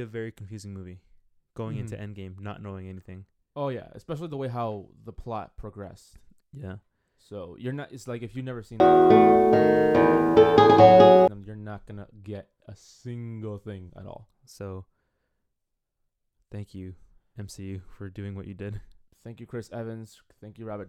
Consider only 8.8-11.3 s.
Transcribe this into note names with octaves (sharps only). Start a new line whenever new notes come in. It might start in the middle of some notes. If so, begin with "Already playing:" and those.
Already playing: E2 F#4
A3
D#3
E2
E2 A4
G#4
G#4
F#3 F#4
G#4